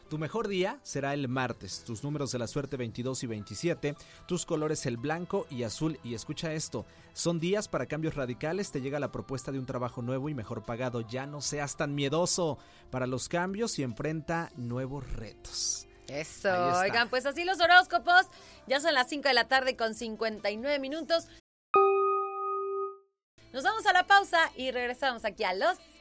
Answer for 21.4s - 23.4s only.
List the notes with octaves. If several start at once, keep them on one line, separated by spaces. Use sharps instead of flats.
G4 D#6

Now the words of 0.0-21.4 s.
Tu mejor día será el martes. Tus números de la suerte 22 y 27. Tus colores el blanco y azul. Y escucha esto. Son días para cambios radicales. Te llega la propuesta de un trabajo nuevo y mejor pagado. Ya no seas tan miedoso para los cambios y enfrenta nuevos retos. Eso, oigan, pues así los horóscopos. Ya son las 5 de la tarde con 59 minutos.